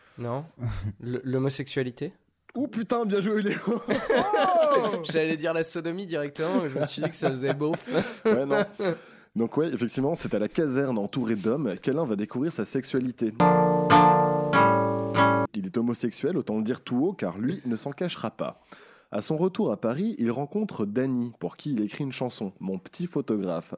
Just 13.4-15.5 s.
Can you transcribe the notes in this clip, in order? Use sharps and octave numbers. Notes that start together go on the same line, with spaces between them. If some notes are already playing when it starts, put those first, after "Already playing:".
Already playing: D3 F3 A#3 D4
D3 F3 A#3 D4
A2 G3 C#4
A2 G3 C#4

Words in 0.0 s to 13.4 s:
Non L'homosexualité Oh putain, bien joué Léo J'allais dire la sodomie directement, mais je me suis dit que ça faisait beauf. Ouais, non. Donc ouais, effectivement, c'est à la caserne entouré d'hommes qu'Alain va découvrir sa sexualité.